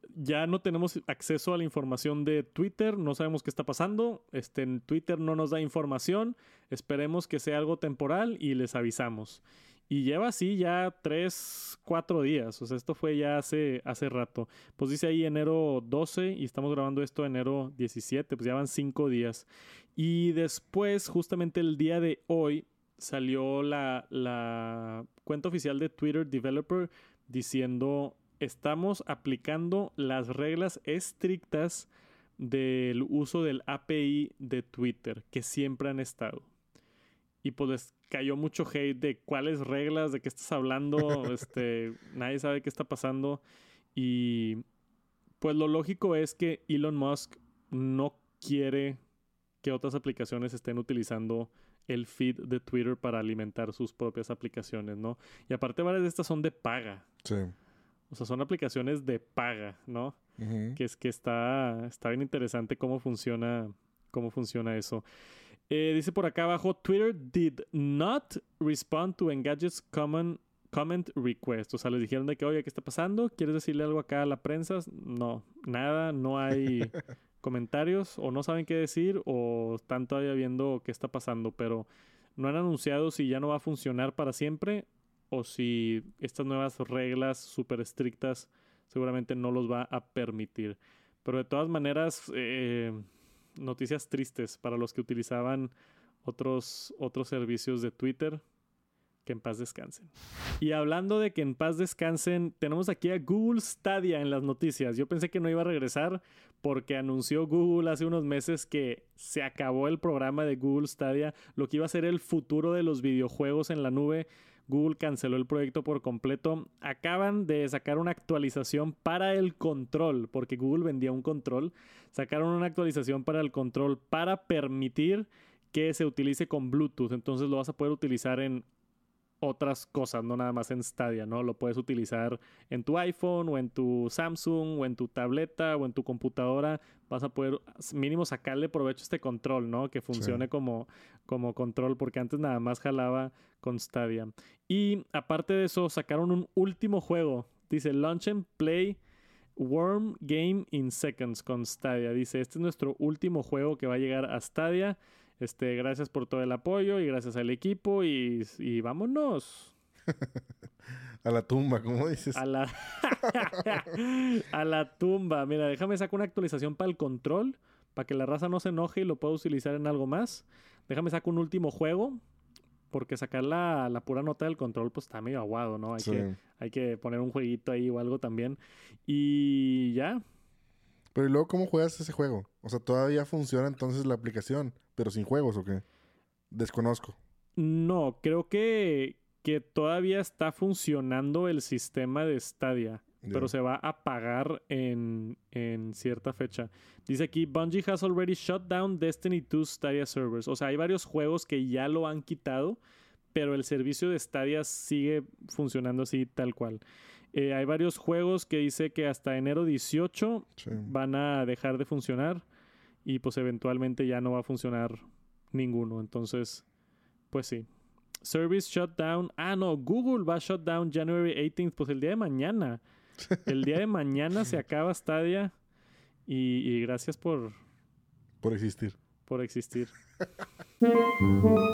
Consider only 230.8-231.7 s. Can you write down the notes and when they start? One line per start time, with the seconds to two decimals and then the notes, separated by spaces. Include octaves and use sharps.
230.81 A#3
230.95 C6
231.20 G2
231.43 A3
231.57 D#6